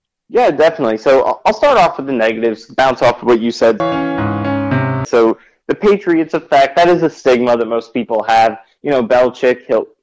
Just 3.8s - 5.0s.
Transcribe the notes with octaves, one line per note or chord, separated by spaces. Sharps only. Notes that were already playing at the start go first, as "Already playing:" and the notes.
Already playing: E3 C#5 F5
C#4
G#2
C#4
C3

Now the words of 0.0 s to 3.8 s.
Yeah, definitely. So I'll start off with the negatives, bounce off of what you said.